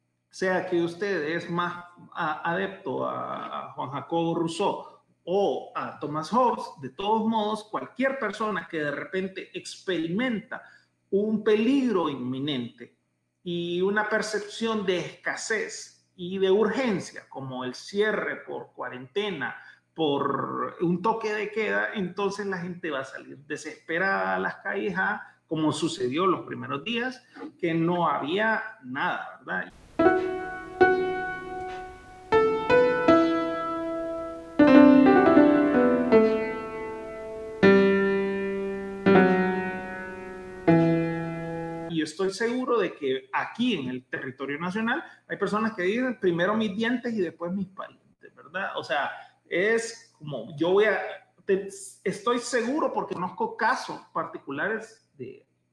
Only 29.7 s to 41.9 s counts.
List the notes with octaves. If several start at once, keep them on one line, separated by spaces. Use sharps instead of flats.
E4
F#4
F#4
A4
B4
E4
D4
C4
D4
G4
F#4
E4
D4
B3
A3
G3
G3
F#3
E3